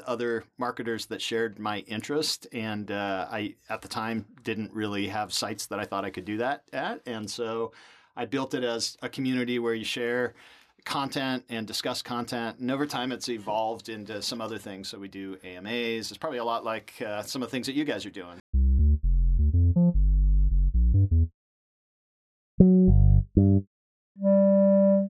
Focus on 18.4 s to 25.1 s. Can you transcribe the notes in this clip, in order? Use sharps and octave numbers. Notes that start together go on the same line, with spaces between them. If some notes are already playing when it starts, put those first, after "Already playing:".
C2
D2
F1
D2
F2
F3
G1
F#1
A#1
G2
E2
F#3
G1
G2
G3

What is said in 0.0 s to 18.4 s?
other marketers that shared my interest, and uh, I at the time didn't really have sites that I thought I could do that at, and so I built it as a community where you share content and discuss content. And over time, it's evolved into some other things. So we do AMAs. It's probably a lot like uh, some of the things that you guys are doing.